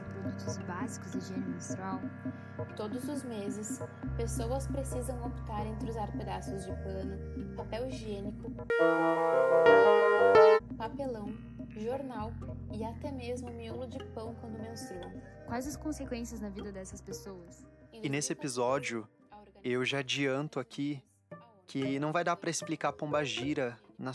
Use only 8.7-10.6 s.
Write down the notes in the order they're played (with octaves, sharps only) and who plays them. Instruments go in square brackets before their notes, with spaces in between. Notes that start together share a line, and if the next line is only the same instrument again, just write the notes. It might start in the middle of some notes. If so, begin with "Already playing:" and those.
Already playing: [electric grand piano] A#4
[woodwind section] E3
E3
E3
C3
E3
[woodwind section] G2 [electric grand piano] A#4
[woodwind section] G#3
G#3
G2
[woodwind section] G#3 [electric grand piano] A4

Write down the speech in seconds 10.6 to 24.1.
papelão, jornal e até mesmo miolo de pão quando menstruam. Quais as consequências na vida dessas pessoas? E nesse episódio, eu já adianto aqui que não vai dar para explicar a pombagira na